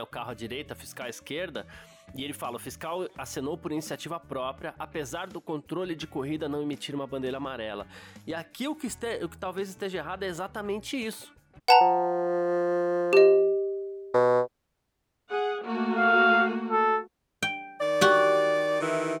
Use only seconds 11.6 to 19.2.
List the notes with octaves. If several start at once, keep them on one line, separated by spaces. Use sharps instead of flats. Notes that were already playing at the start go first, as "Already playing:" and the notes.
B4 F#5 A5 A#5
F3
G4 D#5
B2
G#4 F#5
A3 A#3 F#4
F5
A4
G5
D#3 D5
F#4 G4
D#3 E3 E4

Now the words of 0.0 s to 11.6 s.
O carro à direita, fiscal à esquerda. E ele fala: o fiscal acenou por iniciativa própria, apesar do controle de corrida não emitir uma bandeira amarela. E aqui o que, este, o que talvez esteja errado é exatamente isso.